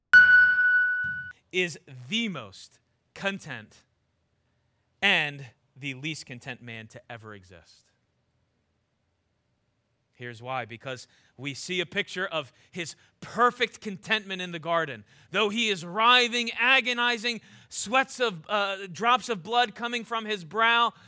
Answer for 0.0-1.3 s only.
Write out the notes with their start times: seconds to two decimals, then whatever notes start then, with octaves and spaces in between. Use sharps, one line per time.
0.13 F#6